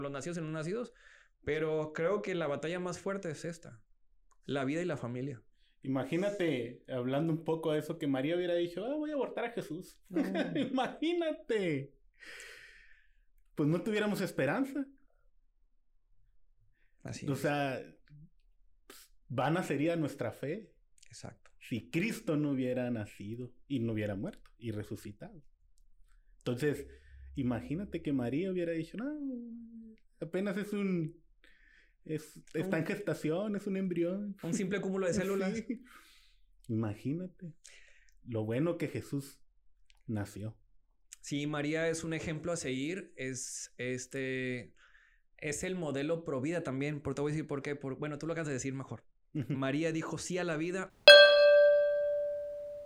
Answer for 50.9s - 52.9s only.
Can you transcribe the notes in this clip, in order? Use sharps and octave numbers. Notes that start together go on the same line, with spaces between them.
D5 G6